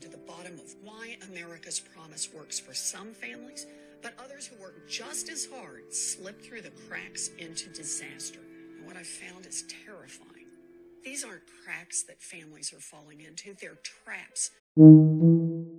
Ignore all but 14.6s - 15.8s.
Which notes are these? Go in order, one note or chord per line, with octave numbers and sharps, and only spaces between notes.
D#3
E3